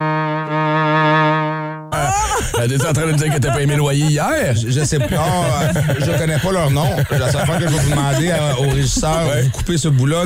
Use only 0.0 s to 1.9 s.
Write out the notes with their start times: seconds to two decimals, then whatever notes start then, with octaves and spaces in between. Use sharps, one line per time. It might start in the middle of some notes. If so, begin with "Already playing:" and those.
Already playing: D#3
0.49 D#3